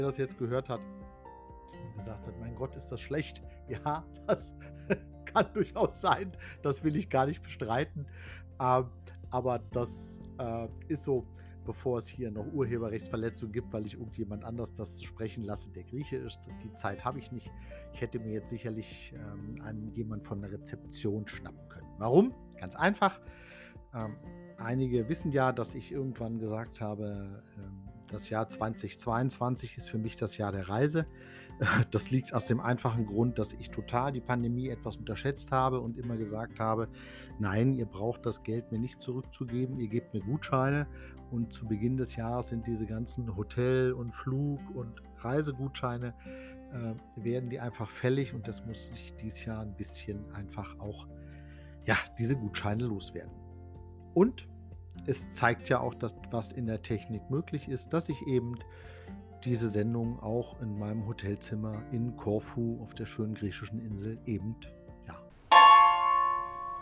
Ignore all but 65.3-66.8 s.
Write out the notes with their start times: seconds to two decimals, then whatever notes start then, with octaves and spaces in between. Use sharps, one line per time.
65.52 F4 C#5 A5